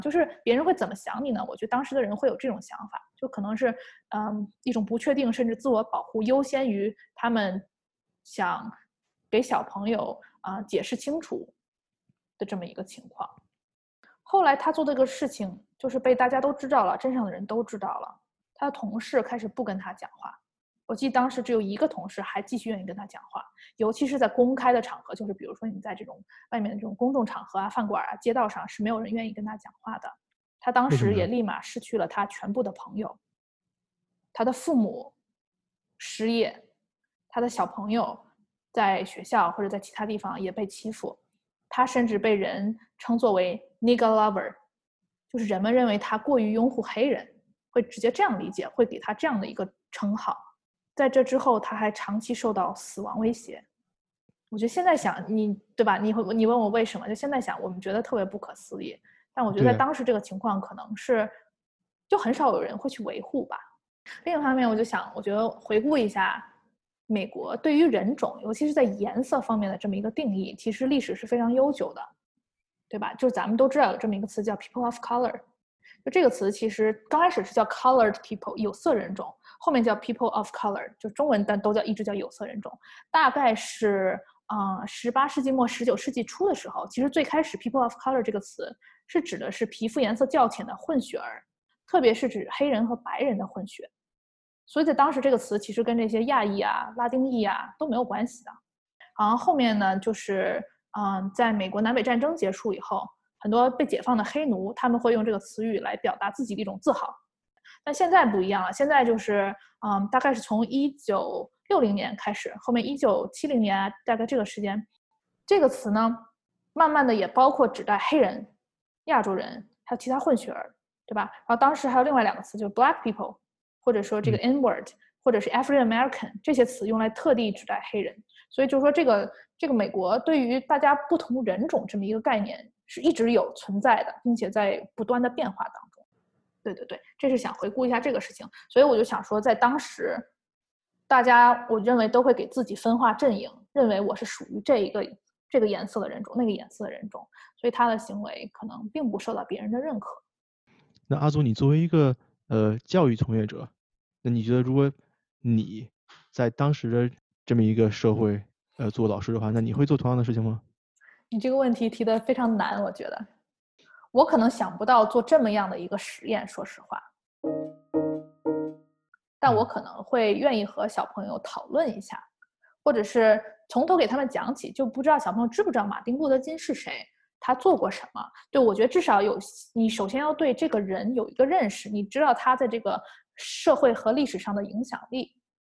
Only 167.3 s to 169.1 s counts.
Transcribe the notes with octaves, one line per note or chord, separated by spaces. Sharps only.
D#3 C#4 A#4 D#5
D#3 C#4 A#4 D#5
D#3 C#4 A#4 D#5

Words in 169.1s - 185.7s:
但我可能会愿意和小朋友讨论一下，或者是从头给他们讲起，就不知道小朋友知不知道马丁路德金是谁，他做过什么？对我觉得至少有，你首先要对这个人有一个认识，你知道他在这个社会和历史上的影响力，